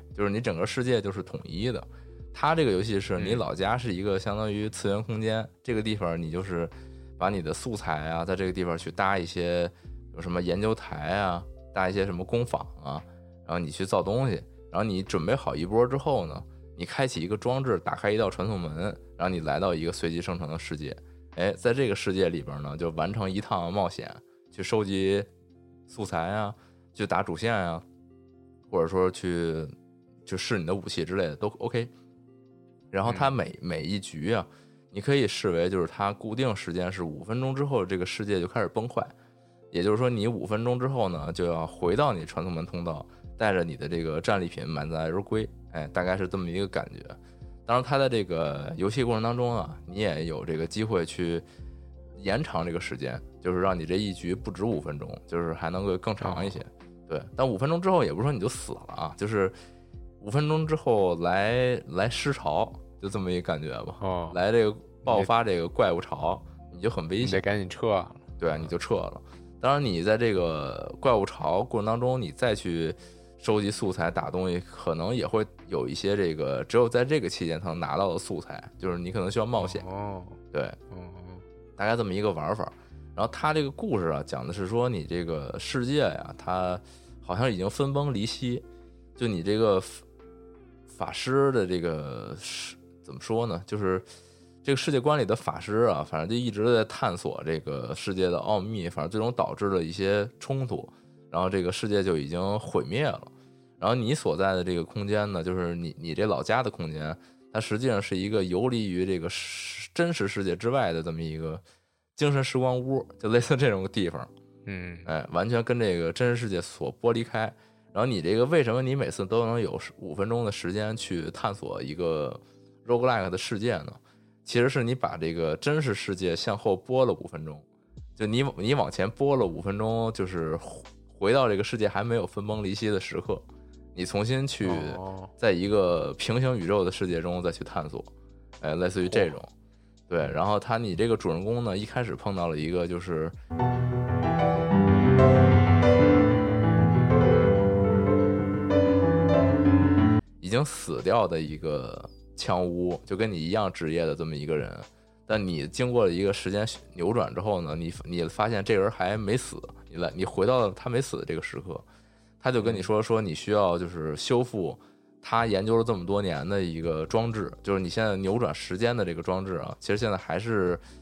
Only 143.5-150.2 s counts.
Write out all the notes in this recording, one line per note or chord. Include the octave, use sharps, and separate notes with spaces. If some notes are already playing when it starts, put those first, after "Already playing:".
Already playing: E2
B2 F#5 A5
B2
B2
E2
E3 E5 G5
E3 D5 F#5
E3
G2
E2
C3
E2 C5 E5
E2
E2
E2
E2 B4 D5
D3
A2
A2
A2
E3
E2
B2
E2 A4 C5
G4 B4
B2
F#4 A4
G2 G4 B4
G2
G2
A4
G2
B4
D3 A4 C5
D3
D3
D3
F#2 B4 D5
F#2
E3
F#2
D5
F#2 C5 E5
D3
F#2
D3
A2